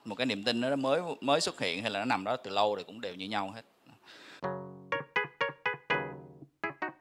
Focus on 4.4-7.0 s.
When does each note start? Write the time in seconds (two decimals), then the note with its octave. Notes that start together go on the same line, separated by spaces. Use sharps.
4.43 F#2 C#3 F#3
4.92 A#4 C#5
5.16 G#4 B4
5.41 A#4 C#5
5.66 G#4 B4
5.90 D#2 C#3 F#3 G#4 B4
6.64 E4 G#4
6.82 D#4 F#4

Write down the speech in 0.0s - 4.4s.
Một cái niềm tin nó mới mới xuất hiện hay là nó nằm đó từ lâu thì cũng đều như nhau hết.